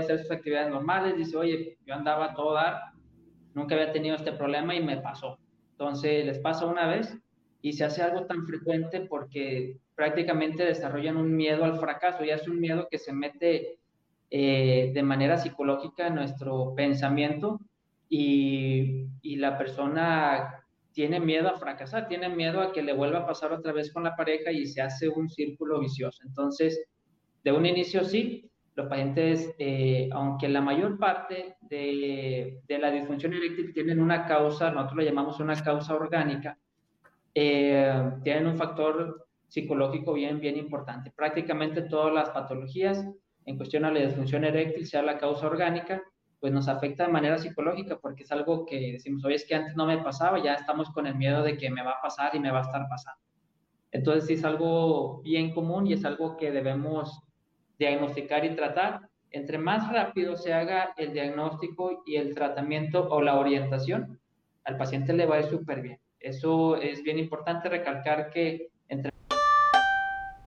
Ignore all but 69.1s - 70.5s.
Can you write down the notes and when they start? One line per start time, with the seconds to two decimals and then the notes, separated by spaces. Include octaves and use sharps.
69.31 D5
69.74 G5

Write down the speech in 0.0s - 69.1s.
hacer sus actividades normales, dice, oye, yo andaba a todo dar, nunca había tenido este problema y me pasó. Entonces les pasa una vez y se hace algo tan frecuente porque prácticamente desarrollan un miedo al fracaso, ya es un miedo que se mete eh, de manera psicológica en nuestro pensamiento y, y la persona tiene miedo a fracasar, tiene miedo a que le vuelva a pasar otra vez con la pareja y se hace un círculo vicioso. Entonces, de un inicio sí, los pacientes, eh, aunque la mayor parte de, de, la disfunción eréctil tienen una causa, nosotros lo llamamos una causa orgánica, eh, tienen un factor psicológico bien, bien importante. Prácticamente todas las patologías en cuestión a la disfunción eréctil, sea la causa orgánica, pues nos afecta de manera psicológica porque es algo que decimos, oye, es que antes no me pasaba, ya estamos con el miedo de que me va a pasar y me va a estar pasando. Entonces sí es algo bien común y es algo que debemos diagnosticar y tratar. Entre más rápido se haga el diagnóstico y el tratamiento o la orientación, al paciente le va a ir súper bien. Eso es bien importante recalcar que entre